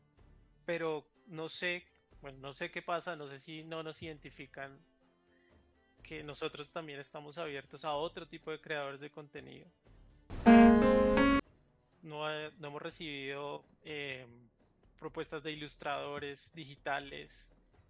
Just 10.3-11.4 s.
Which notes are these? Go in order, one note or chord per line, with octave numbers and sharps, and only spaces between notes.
G#3 A#3
C4
C#4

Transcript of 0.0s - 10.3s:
pero no sé, bueno, no sé qué pasa, no sé si no nos identifican que nosotros también estamos abiertos a otro tipo de creadores de contenido.